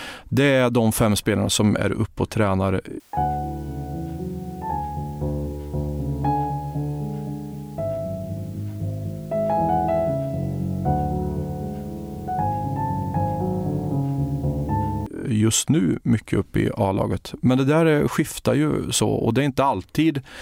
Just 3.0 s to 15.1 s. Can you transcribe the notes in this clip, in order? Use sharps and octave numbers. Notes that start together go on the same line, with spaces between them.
G#5
D2 F#5
E3
C#3
E2
F#3
E2
A5
D2 G#5
D2
D2
D2
D2
C#3
D3 G#5
D3
D3
G#3
D3
D3
G#1 E5
F#2
G#1
G#2
G#1
G#1
G#3 E5
G#5
E2
F#5
E3
E5
C#3
F#1
F#2
D2 F#5
F#3
D2
G#3
E3
F#1
F#5
G#1 G#5
C#3
A5
F#2
G#1 G#5
F#3
D3
C#3
D2
D2
G#2 A5